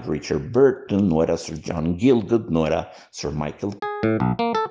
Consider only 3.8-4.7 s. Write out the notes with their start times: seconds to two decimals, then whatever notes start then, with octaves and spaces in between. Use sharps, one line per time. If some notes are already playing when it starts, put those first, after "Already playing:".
3.82 G#4
4.03 A2
4.20 B1
4.39 A#3
4.55 A4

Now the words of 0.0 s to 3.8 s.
Richard Burton, no era Sir John Gielgud, no era Sir Michael